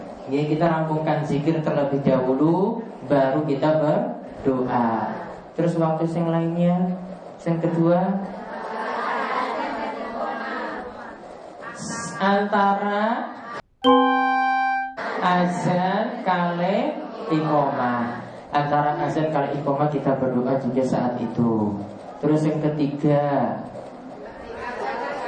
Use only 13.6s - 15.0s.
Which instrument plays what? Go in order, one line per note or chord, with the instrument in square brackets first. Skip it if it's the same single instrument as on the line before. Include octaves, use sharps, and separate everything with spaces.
[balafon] C4 B4 [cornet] G5 [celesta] G#5 C6 G7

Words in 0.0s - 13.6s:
Ya kita rampungkan zikir terlebih dahulu Baru kita berdoa. Terus waktu yang lainnya Yang kedua? Antara